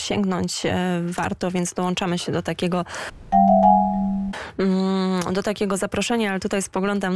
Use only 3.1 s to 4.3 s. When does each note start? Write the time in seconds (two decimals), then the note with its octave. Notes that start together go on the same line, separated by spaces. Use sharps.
3.32 G3 F5 G5
3.48 E5 F#5
3.63 G3 F#5 G#5
3.94 G3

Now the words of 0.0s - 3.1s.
sięgnąć e, warto, więc dołączamy się do takiego,